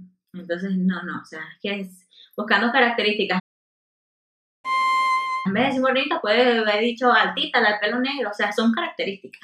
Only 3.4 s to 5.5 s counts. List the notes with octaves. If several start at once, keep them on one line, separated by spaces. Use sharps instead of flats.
C6